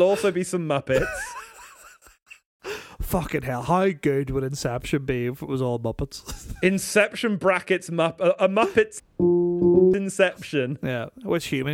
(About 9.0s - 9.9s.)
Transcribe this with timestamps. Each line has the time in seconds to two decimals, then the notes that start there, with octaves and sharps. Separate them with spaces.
9.19 F3
9.62 F3
9.74 F#3